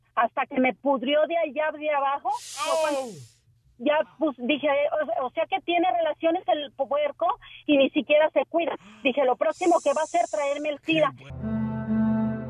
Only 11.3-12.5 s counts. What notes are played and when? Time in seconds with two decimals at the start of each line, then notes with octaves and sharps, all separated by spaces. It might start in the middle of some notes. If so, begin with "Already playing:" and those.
Already playing: E2 C3
11.39 A3
11.86 E2 C3 A3